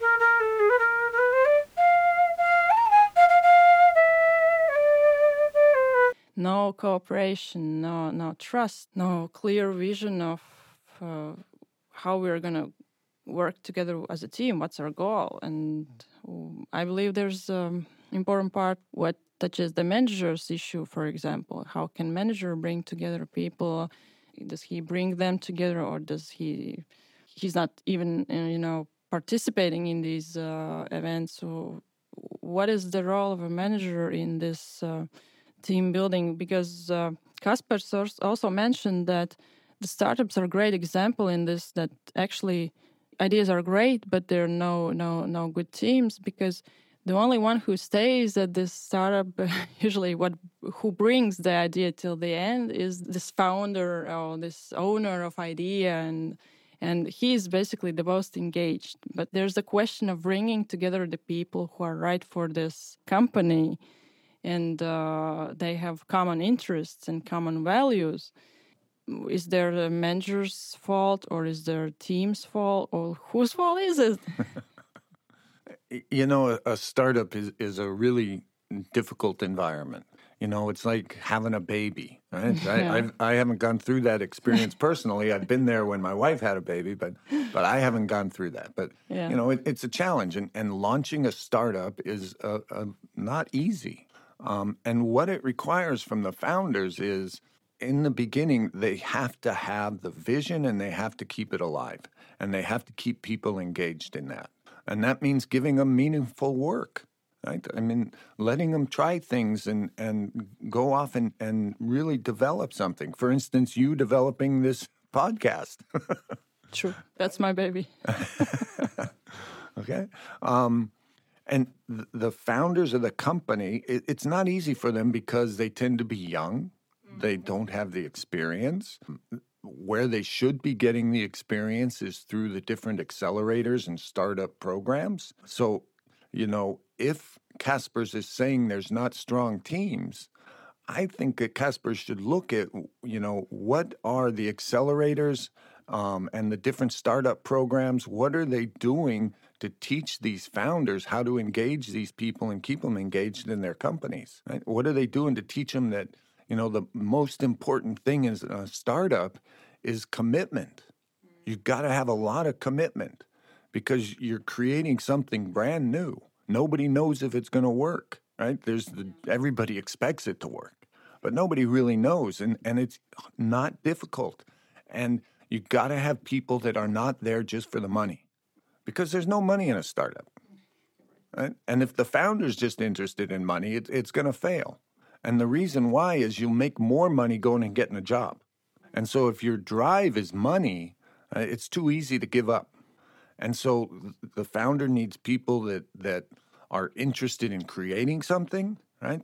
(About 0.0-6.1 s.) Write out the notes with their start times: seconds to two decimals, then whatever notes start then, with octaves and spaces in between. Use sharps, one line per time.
0.01 A#4
0.19 A#4
0.40 A4
0.59 G#4
0.69 B4
0.79 A#4
1.12 A#4
1.18 B4
1.32 C5
1.45 D5
1.77 F5
2.38 F5
2.70 A5
2.77 A#5
2.86 A5
2.90 G#5
3.16 F5
3.29 F5
3.43 F5
3.95 E5
4.68 C#5
4.75 D5
5.54 D5
5.74 C5
5.94 B4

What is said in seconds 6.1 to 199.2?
no cooperation no no trust no clear vision of uh, how we're going to work together as a team what's our goal and i believe there's an um, important part what touches the manager's issue for example how can manager bring together people does he bring them together, or does he? He's not even you know participating in these uh, events. So, what is the role of a manager in this uh, team building? Because uh, Kasper also mentioned that the startups are a great example in this. That actually ideas are great, but there are no no no good teams because the only one who stays at this startup usually what who brings the idea till the end is this founder or this owner of idea and and he's basically the most engaged but there's a question of bringing together the people who are right for this company and uh, they have common interests and common values is there the manager's fault or is there team's fault or whose fault is it You know, a, a startup is, is a really difficult environment. You know, it's like having a baby. Right? Yeah. I, I've, I haven't gone through that experience personally. I've been there when my wife had a baby, but but I haven't gone through that. But yeah. you know, it, it's a challenge, and, and launching a startup is a, a not easy. Um, and what it requires from the founders is, in the beginning, they have to have the vision and they have to keep it alive, and they have to keep people engaged in that. And that means giving them meaningful work. Right? I mean, letting them try things and, and go off and, and really develop something. For instance, you developing this podcast. True. That's my baby. okay. Um, and th- the founders of the company, it, it's not easy for them because they tend to be young. They mm-hmm. don't have the experience where they should be getting the experience is through the different accelerators and startup programs. So, you know, if Kasper's is saying there's not strong teams, I think that should look at, you know, what are the accelerators um, and the different startup programs. What are they doing to teach these founders how to engage these people and keep them engaged in their companies? Right? What are they doing to teach them that you know the most important thing is a startup is commitment. You've got to have a lot of commitment because you're creating something brand new. Nobody knows if it's going to work, right? There's the, everybody expects it to work, but nobody really knows, and and it's not difficult. And you got to have people that are not there just for the money, because there's no money in a startup. Right? And if the founder's just interested in money, it, it's going to fail. And the reason why is you'll make more money going and getting a job. And so if your drive is money, uh, it's too easy to give up. And so the founder needs people that that are interested in creating something, right?